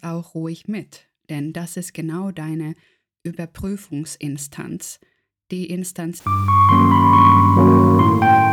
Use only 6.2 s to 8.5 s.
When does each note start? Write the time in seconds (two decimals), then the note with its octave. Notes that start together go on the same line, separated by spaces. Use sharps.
6.26 G2 D6
6.48 C#6
6.69 D#3 F#3 A#3 C#4 C6
6.91 B5
7.13 G2 C#6
7.56 D#3 F#3 A#3 C#4
7.99 A2 C6
8.22 G5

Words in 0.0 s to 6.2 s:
auch ruhig mit, denn das ist genau deine Überprüfungsinstanz, die Instanz